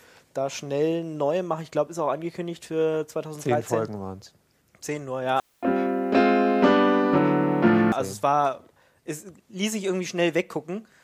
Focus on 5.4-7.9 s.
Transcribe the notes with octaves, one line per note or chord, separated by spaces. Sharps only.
G3 C4 F4
G#3 C4 F4
G3 B3 D4
D3 F#3 B3 E4 A4
A2 F3 A3 D4 F4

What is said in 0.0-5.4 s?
da schnell neue machen. Ich glaube, ist auch angekündigt für 2013. Zehn Folgen waren es. Zehn nur, ja.